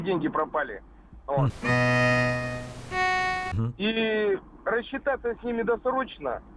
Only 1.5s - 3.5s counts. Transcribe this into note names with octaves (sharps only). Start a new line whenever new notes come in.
B2 D#5
F#4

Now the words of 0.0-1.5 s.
деньги пропали. Вот.